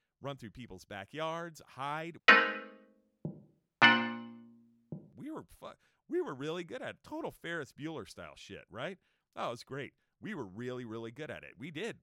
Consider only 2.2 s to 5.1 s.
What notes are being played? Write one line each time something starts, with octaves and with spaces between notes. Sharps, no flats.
G#3 A3 C4 D#4 A#4 B4
A#2 D4 C5 F#5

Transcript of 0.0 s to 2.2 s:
run through people's backyards, hide.